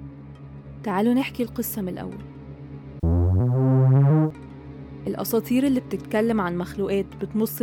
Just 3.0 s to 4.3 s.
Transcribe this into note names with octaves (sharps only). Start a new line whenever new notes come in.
E2
F2
F#2
B2
C3
C#3
D#3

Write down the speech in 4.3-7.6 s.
الأساطير اللي بتتكلم عن مخلوقات بتمص